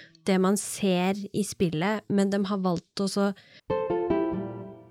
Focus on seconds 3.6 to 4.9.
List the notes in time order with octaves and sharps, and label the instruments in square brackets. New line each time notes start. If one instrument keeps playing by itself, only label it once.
[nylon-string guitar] A4 C5
F4 A4
E4 G4
A#2 G3